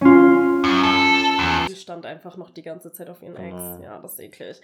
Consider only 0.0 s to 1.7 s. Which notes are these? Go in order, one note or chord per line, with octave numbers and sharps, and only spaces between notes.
C#4 F4
F#2
A4
E2